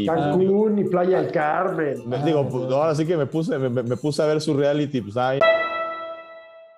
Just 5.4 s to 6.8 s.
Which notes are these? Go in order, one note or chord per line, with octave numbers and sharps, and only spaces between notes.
E5